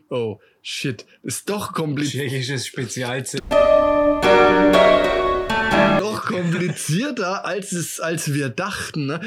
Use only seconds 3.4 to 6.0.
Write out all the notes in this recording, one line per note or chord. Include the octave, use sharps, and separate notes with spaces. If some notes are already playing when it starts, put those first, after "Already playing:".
D4 D#5
F#3 G3 D4 F#4 A#4
F#4 A#4 C5 C#5 D#5 E5
F#4
A3
D#3 G3 G#3 D4 E4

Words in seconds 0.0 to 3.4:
oh, shit, ist doch kompliziert. Tschechisches Spezialzelt.